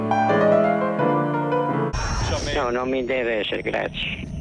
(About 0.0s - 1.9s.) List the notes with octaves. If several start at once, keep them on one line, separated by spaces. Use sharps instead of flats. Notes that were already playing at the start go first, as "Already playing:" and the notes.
Already playing: A2 F#3 A3 D4
G5
E3 G#3 C#4 D5
D#5
E5
F5
C5
D3 F3 A#3 D4 B4
A#4
B4
C#3 E3 A3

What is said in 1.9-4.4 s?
No, non mi interessa, grazie.